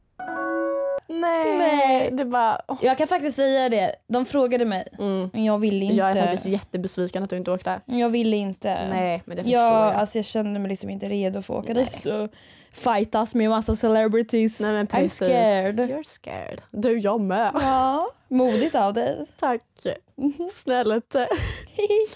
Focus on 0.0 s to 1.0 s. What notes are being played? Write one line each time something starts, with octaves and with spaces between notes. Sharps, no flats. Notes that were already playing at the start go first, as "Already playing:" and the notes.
F#5
E4
C#5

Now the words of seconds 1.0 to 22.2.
Nej. Nej. Det bara, åh. Jag kan faktiskt säga det, de frågade mig. Men jag ville inte. Jag är faktiskt jättebesviken att du inte åkte. Jag ville inte. Nej, men det förstår jag, jag. Alltså jag kände mig liksom inte redo för att åka dit och fightas med massa celebrities. Nej, men I'm scared. You're scared. Du, jag med. Ja, modigt av dig. Tack. Snällete.